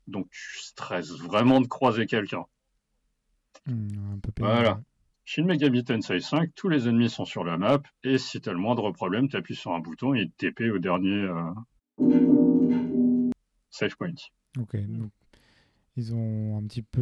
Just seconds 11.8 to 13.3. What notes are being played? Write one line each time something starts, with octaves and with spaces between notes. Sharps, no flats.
E2 C3 F3 A#3 D4
E2 C3 F3 A#3 D4
E2 B2 G3
E2 B2 G3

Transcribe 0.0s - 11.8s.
Donc tu stresses vraiment de croiser quelqu'un. Hmm, un peu pénible, Voilà. Shin Megami Tensei 5, tous les ennemis sont sur la map, et si t'as le moindre problème, t'appuies sur un bouton et il te TP au dernier euh,